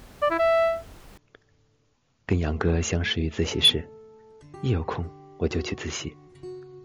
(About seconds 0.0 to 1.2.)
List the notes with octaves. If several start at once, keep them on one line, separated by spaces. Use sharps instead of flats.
D5
E4
E5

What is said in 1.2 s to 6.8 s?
跟杨哥相识于自习室，一有空我就去自习。